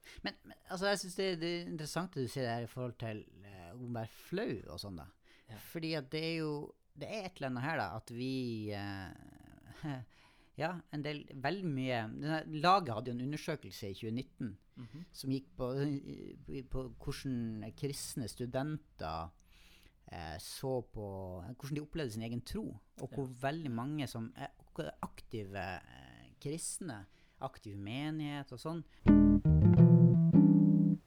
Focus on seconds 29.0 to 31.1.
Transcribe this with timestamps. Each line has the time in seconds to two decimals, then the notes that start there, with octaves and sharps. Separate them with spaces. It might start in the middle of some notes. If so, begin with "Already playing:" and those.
29.06 D#1 G2 G#3 D4
29.45 D#2 D#3
29.62 G#2 F3
29.77 B2 E3 F3
30.14 E3
30.33 E3 G3 C#4 D4